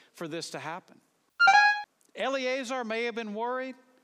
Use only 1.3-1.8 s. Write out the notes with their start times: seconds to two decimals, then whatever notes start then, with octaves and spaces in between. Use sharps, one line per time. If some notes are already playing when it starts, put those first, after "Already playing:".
1.41 F6
1.47 G5
1.54 G#5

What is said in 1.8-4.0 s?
Eliezer may have been worried.